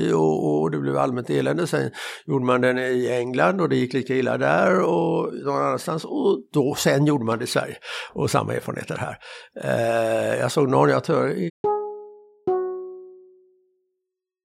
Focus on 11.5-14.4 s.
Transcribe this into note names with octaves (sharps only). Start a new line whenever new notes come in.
G#4
F#4